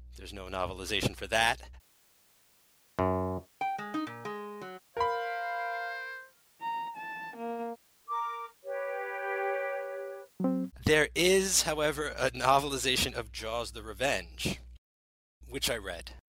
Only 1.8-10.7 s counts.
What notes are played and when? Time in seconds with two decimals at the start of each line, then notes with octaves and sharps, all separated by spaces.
2.99 F#2
3.61 G5
3.78 G#3
3.94 D#4
4.07 A#2
4.25 G#3
4.61 F#3
4.97 A#4 C5 F5 B5
6.62 A#5
6.97 A5
7.37 A#3
8.08 A#4 D6
8.64 G4 B4 C#5
10.40 F#3 C4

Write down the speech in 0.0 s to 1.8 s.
There's no novelization for that.